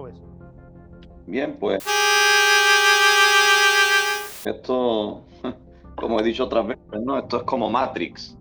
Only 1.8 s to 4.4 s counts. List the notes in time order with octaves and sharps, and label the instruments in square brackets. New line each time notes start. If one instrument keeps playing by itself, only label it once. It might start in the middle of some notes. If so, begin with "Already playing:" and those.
[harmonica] G4 G#4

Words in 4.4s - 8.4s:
esto, como he dicho otras veces, ¿no? Esto es como Matrix,